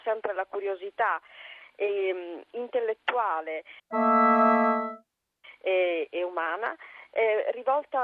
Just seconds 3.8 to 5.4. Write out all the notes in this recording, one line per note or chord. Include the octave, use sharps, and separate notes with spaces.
A3 A#3 D#5 E5